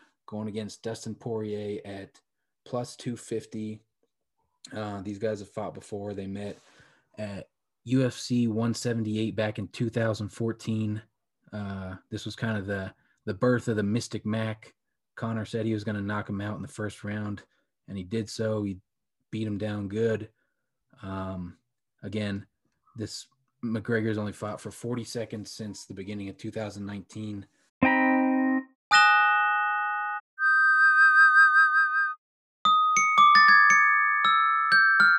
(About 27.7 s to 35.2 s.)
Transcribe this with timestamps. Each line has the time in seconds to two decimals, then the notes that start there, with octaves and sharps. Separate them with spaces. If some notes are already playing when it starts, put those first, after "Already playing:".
27.83 C4 D#4 G5 A#5 B5
28.91 G#5 D#6 F#6 A#6 E7 G7
30.40 D#6 G6
32.65 D#6
32.97 C#7
33.18 D6
33.35 A6
33.48 G#6
33.70 C#7
34.25 E6
34.72 G6
35.00 F6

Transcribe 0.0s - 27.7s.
going against Dustin Poirier at plus 250. Uh, these guys have fought before. They met at UFC 178 back in 2014. Uh, this was kind of the the birth of the Mystic Mac. Conor said he was going to knock him out in the first round, and he did so. He beat him down good. Um, again, this McGregor's only fought for 40 seconds since the beginning of 2019.